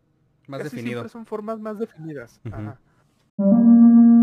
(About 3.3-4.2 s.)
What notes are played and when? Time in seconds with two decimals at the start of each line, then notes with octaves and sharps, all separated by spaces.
3.38 G3
3.52 A#3
3.66 A#3
3.80 A#3
3.93 A#3